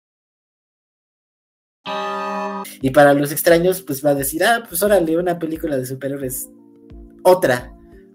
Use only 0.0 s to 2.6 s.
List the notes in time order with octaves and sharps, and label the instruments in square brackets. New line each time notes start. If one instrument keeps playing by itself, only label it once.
[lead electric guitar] G3 [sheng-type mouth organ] C#4 D#5 A5